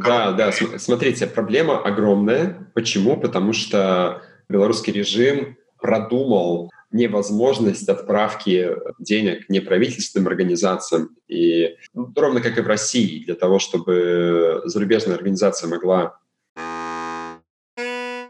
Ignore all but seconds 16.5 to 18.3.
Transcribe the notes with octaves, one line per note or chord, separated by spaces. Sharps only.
E2
B3